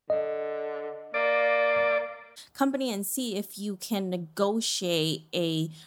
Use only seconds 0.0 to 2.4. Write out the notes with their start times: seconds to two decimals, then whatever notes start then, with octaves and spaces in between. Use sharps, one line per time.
0.10 D3 D#5
1.14 A#3 D5